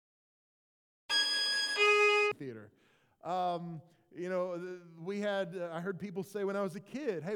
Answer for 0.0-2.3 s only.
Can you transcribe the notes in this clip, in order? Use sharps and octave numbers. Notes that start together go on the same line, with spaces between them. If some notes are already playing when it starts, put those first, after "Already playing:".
G#6
G#4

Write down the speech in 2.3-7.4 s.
theater. Um, you know, we had, uh, I heard people say when I was a kid, hey,